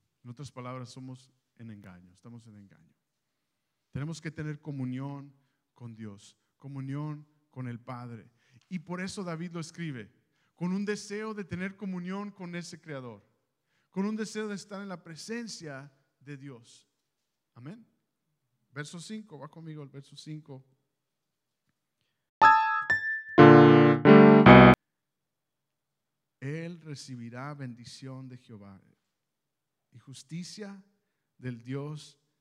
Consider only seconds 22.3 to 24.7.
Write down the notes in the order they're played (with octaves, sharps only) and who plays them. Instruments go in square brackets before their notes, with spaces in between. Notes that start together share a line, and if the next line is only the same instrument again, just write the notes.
[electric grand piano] A5 D#6 E6 G#6
A6
A#2 D3 F4
D3 G3 A3
C2 B3 F#4 D#5 G#5 C#7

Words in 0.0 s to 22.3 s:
En otras palabras, somos en engaño, estamos en engaño. Tenemos que tener comunión con Dios, comunión con el Padre. Y por eso David lo escribe, con un deseo de tener comunión con ese Creador, con un deseo de estar en la presencia de Dios. Amén. Verso 5, va conmigo al verso 5.